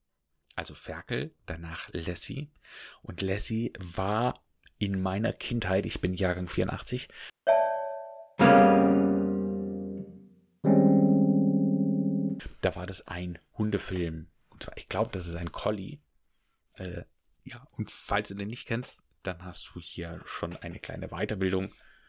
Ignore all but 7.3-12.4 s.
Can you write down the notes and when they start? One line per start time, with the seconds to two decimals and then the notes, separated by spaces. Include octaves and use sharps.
7.47 C#5 D5 E5 G5 A5
8.39 F2 C#3 G3 A#3 B3 C#4
10.64 D#3 G3 G#3 C4 C#4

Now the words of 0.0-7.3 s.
Also Ferkel, danach Lassie. Und Lassie war in meiner Kindheit, ich bin Jahrgang 84,